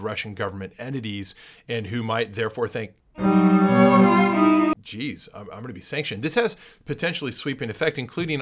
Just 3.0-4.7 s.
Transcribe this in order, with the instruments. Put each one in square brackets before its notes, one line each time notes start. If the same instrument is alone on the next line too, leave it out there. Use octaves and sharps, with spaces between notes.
[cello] F#3 D#4 [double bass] G3
[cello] B2 C#5
F4
D#4 E4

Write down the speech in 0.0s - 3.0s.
Russian government entities and who might therefore think,